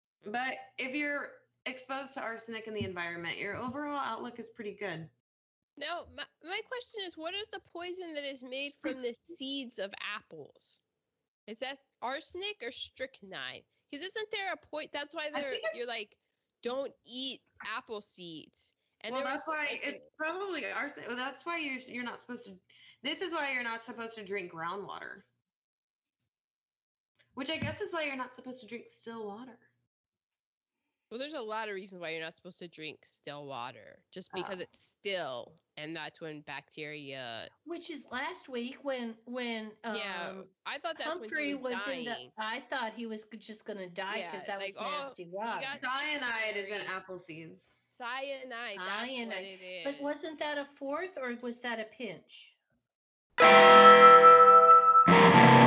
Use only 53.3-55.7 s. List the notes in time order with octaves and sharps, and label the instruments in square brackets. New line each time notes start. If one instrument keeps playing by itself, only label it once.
[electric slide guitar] B4 E5 G5 [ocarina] E6
[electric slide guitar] F2 G3 A#4
[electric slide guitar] C3 E3 A#3 [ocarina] A5